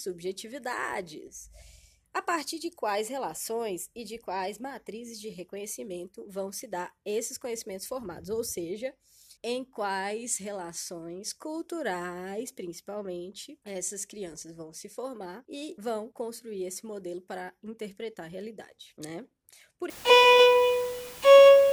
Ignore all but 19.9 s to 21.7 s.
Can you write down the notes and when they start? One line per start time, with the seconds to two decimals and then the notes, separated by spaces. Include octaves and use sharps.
20.06 B4
21.24 C#5